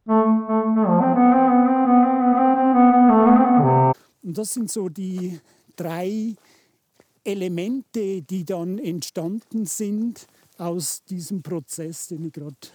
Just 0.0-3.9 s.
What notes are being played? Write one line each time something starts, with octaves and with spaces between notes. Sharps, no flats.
A3
A3
A3
F3
C4
B3
C4
B3
C4
B3
C4
B3
B3
C4
C4
B3
B3
A3
B3
C4
B3
D3
C3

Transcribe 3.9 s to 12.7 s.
Und das sind so die drei Elemente, die dann entstanden sind aus diesem Prozess, den ich gerade